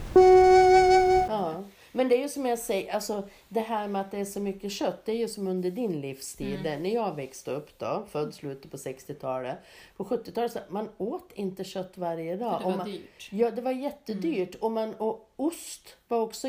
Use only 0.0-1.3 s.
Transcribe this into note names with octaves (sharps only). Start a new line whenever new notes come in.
F#4 F#5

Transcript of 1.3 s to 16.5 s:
Ja, men det är ju som jag säger, alltså det här med att det är så mycket kött, det är ju som under din livstid. Mm. När jag växte upp då, född slutet på 60-talet. På 70-talet, så man åt inte kött varje dag. det Och var man, dyrt. Ja, det var jättedyrt. Och, man, och ost var också